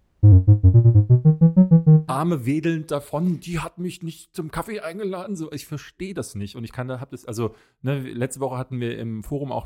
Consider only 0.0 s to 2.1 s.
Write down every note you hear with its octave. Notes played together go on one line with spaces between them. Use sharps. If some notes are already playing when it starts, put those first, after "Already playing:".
G#2
F#2
G#2
F#2
A#2
A#2
G#2
B2
D#3
E3
F#3
E3
D#3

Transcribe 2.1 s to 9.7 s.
Arme wedelnd davon, die hat mich nicht zum Kaffee eingeladen. So, ich verstehe das nicht. Und ich kann da, hab das, also, ne, letzte Woche hatten wir im Forum auch